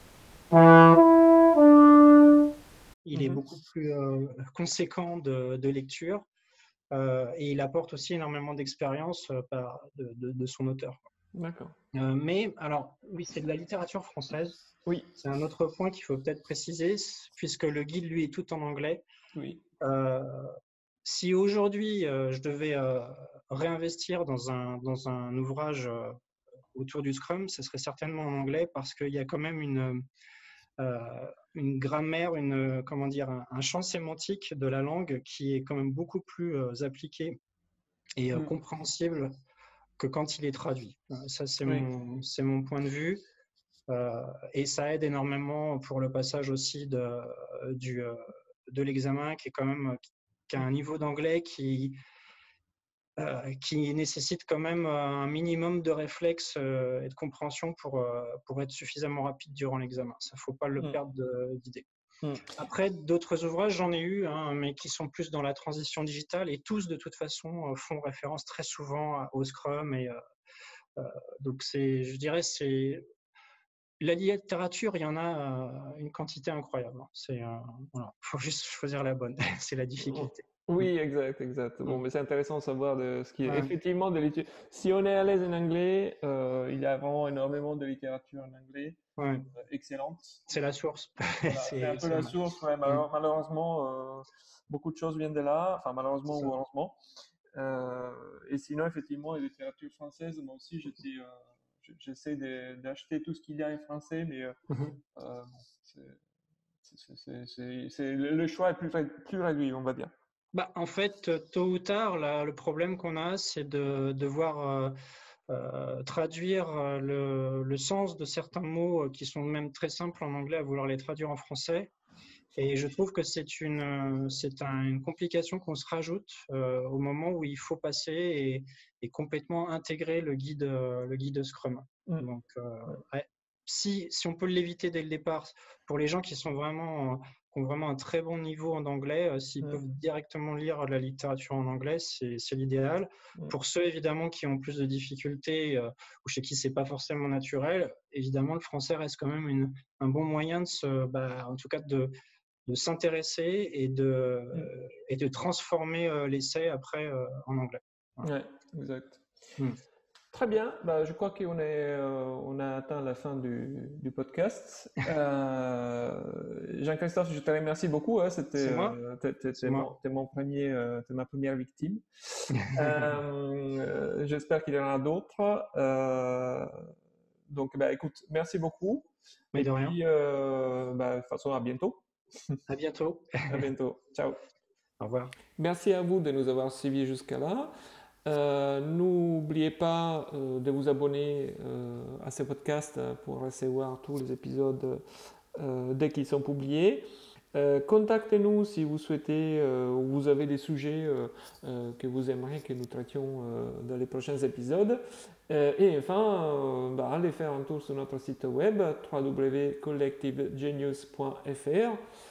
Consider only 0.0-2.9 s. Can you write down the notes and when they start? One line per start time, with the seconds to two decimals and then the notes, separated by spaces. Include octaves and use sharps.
0.53 E3
0.95 E4
1.55 D4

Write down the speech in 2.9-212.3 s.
Il est mhm. beaucoup plus euh, conséquent de, lecture euh, et il apporte aussi énormément d'expérience de, de, son auteur. D'accord. mais alors, oui, c'est de la littérature française. Oui. C'est un autre point qu'il faut peut-être préciser, puisque le guide, lui, est tout en anglais. Oui. si aujourd'hui, je devais réinvestir dans un, dans un ouvrage autour du Scrum, ce serait certainement en anglais parce qu'il y a quand même une, euh, une grammaire, une, comment dire, un, champ sémantique de la langue qui est quand même beaucoup plus euh, appliqué et euh, mm. compréhensible que quand il est traduit. Ça, c'est mon, mon, point de vue. et ça aide énormément pour le passage aussi de, du, de l'examen qui est quand même qui a un niveau d'anglais qui, euh, qui nécessite quand même euh, un minimum de réflexe euh, et de compréhension pour, pour être suffisamment rapide durant l'examen. Ça ne faut pas le mm. perdre d'idée. Mm. Après, d'autres ouvrages, j'en ai eu, hein, mais qui sont plus dans la transition digitale et tous, de toute façon, font référence très souvent au Scrum. Et, donc, je dirais, c'est la littérature, il y en a une quantité incroyable. Il voilà. faut juste choisir la bonne. c'est la difficulté. Oui, exact, exact. Bon, mais c'est intéressant de savoir de ce qui est effectivement de littérature. Si on est à l'aise en anglais, euh, il y a vraiment énormément de littérature en anglais ouais. euh, excellente. C'est la source. c'est un peu la source. Ouais, malheureusement, euh, beaucoup de choses viennent de là. Enfin, malheureusement ou heureusement. Et sinon, effectivement, la littérature française, moi aussi, j'étais, j'essaie d'acheter tout ce qu'il y a en français, mais bon, le choix est plus, plus réduit, on va dire. Bah, en fait, tôt ou tard, là, le problème qu'on a, c'est de devoir euh, traduire le, le, sens de certains mots qui sont même très simples en anglais à vouloir les traduire en français. Et je trouve que c'est une, c'est une complication qu'on se rajoute euh, au moment où il faut passer et, et, complètement intégrer le guide, le guide Scrum. Mm. Donc, euh, si, si on peut l'éviter dès le départ, pour les gens qui sont vraiment qui ont vraiment un très bon niveau en anglais, euh, s'ils peuvent directement lire la littérature en anglais, c'est l'idéal. Pour ceux évidemment qui ont plus de difficultés ou chez qui c'est pas forcément naturel, évidemment le français reste quand même une, un bon moyen de se, bah, en tout cas de de s'intéresser et de, et de transformer euh, l'essai après euh, en anglais. Oui, exact. Mm. Très bien, bah, je crois qu'on est, euh, on a atteint la fin du, du podcast. Jean-Christophe, je te remercie beaucoup. Hein, c'était, mon, mon, premier, ma première victime. j'espère qu'il y en aura d'autres. donc, bah, écoute, merci beaucoup. Mais de rien. bah, de toute façon, à bientôt. À bientôt. À bientôt. Ciao. Au revoir. Merci à vous de nous avoir suivis jusqu'à là. Euh, n'oubliez pas euh, de vous abonner euh, à ce podcast pour recevoir tous les épisodes dès qu'ils sont publiés. Contactez-nous si vous souhaitez ou vous avez des sujets que vous aimeriez que nous traitions dans les prochains épisodes. et enfin, bah, allez faire un tour sur notre site web www.collectivegenius.fr.